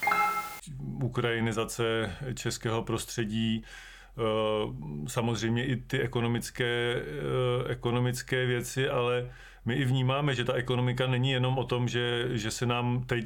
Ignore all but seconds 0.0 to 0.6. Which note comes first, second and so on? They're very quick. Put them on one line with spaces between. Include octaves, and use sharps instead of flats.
C7 G#5 E6